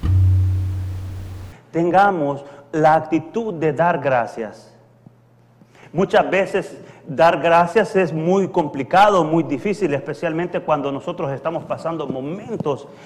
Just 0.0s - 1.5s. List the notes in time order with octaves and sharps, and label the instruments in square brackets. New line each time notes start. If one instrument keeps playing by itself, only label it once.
[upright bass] F#2 D#4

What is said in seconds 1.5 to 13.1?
tengamos la actitud de dar gracias. Muchas veces dar gracias es muy complicado, muy difícil, especialmente cuando nosotros estamos pasando momentos